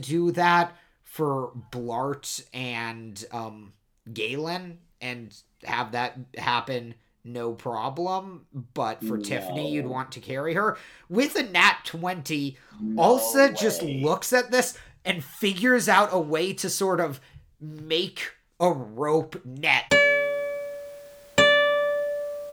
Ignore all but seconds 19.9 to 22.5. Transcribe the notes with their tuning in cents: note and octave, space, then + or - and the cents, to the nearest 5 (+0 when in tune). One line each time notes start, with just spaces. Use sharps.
D5 -40
D5 -15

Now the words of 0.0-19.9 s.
do that for Blart and um Galen and have that happen no problem, but for Tiffany you'd want to carry her. With a nat 20, No Ulsa just looks at this and figures out a way to sort of make a rope net